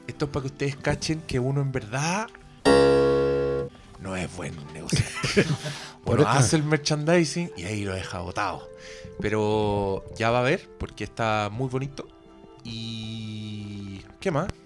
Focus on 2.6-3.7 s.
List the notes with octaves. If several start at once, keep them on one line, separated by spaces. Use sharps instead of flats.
C#2 C#3 A#5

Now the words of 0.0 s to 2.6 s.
Esto es para que ustedes cachen que uno en verdad